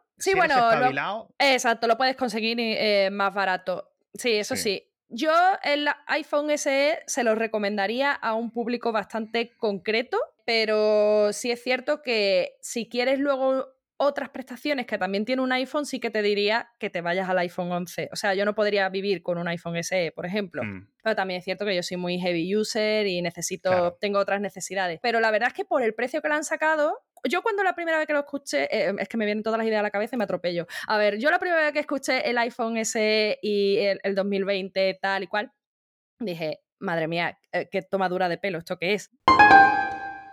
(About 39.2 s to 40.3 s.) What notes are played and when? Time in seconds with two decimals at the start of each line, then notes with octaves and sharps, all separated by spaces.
39.28 C6
39.39 G#5
39.51 G5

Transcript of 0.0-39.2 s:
Sí, bueno, exacto, lo puedes conseguir eh, más barato. Sí, eso sí. Yo el iPhone SE se lo recomendaría a un público bastante concreto, pero sí es cierto que si quieres luego otras prestaciones que también tiene un iPhone, sí que te diría que te vayas al iPhone 11. O sea, yo no podría vivir con un iPhone SE, por ejemplo. Mm. Pero también es cierto que yo soy muy heavy user y necesito, tengo otras necesidades. Pero la verdad es que por el precio que lo han sacado, yo cuando la primera vez que lo escuché, eh, es que me vienen todas las ideas a la cabeza y me atropello. A ver, yo la primera vez que escuché el iPhone SE y el, el 2020 tal y cual, dije, madre mía, eh, qué tomadura de pelo, ¿esto qué es?